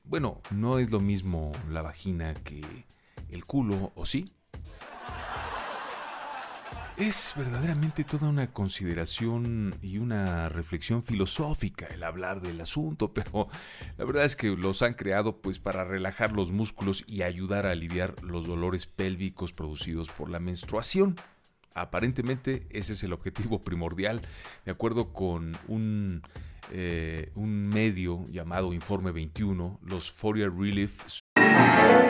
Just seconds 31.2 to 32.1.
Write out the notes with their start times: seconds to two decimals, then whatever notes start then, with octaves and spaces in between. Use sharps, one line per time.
31.36 A2 D3 G3 A#6 E7
31.54 F#2 C3 F3
31.77 A3 C#4 A4
31.88 B3 F4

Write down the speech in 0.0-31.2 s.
Bueno, no es lo mismo la vagina que el culo, ¿o sí? Es verdaderamente toda una consideración y una reflexión filosófica el hablar del asunto, pero la verdad es que los han creado pues para relajar los músculos y ayudar a aliviar los dolores pélvicos producidos por la menstruación. Aparentemente ese es el objetivo primordial, de acuerdo con un eh, un medio llamado Informe 21, los Foria Relief